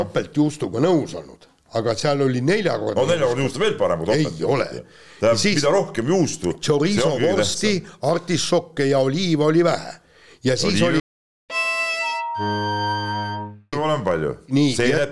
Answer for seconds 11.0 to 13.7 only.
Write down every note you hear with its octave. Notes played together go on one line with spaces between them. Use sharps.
E5 C6 E7
A#5
G#2 G6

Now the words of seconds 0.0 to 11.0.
topeltjuustuga nõus olnud, aga seal oli neljakordne. no neljakordne juust on veel parem kui topelt. ei ole. tähendab, mida rohkem juustu. Chorizo vorsti, artissokke ja oliiva oli vähe ja siis oli.